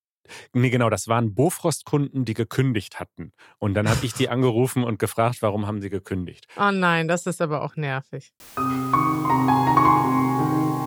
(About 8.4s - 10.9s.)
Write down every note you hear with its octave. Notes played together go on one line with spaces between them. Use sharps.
C3 D#6
D#3 C#6
C6
C3 A#5
G#5
D#3 A#5
C#6
C6
C3
D#3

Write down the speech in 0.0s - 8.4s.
Nee, genau, das waren Bofrost-Kunden, die gekündigt hatten. Und dann habe ich die angerufen und gefragt, warum haben sie gekündigt. Oh nein, das ist aber auch nervig.